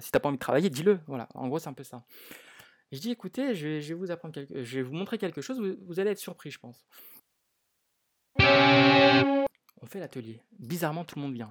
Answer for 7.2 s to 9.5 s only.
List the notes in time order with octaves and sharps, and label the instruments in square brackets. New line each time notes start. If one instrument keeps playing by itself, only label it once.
[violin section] C#4 [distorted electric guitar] G4 E5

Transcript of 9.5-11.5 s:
On fait l'atelier. Bizarrement, tout le monde vient.